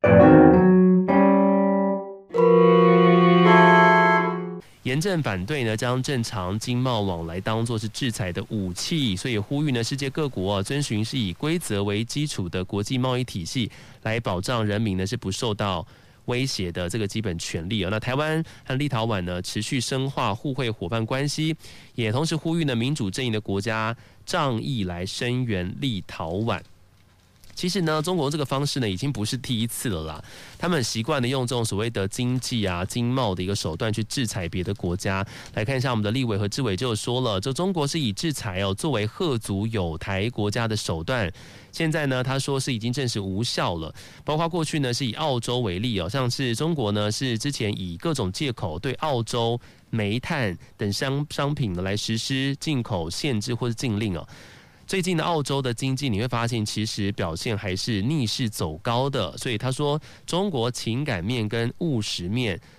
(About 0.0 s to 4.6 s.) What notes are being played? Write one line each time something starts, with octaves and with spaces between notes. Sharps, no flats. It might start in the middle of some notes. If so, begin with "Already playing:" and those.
F2 A2 B4 D5
E2 D#3 C4 F#4
F#3
G3 C#4
F3 F#4 A#4 B4 B5
E4 G#4 A4 C6